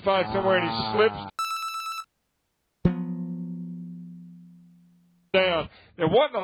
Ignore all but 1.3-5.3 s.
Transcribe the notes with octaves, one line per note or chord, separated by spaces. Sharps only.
E6
F3 F#3 A#3 B3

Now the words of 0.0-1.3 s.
find somewhere, and he ah. slips